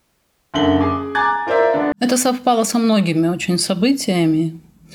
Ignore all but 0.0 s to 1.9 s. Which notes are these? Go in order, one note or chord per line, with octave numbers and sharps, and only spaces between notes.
F#1 D3 E5 F#7 G7
G#4 G#5 D6
G#5 A#5 D6 F#6 G#6 A6
F4 A#4 C5 D5 E5
D3 B3 D4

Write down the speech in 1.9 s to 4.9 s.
Это совпало со многими очень событиями.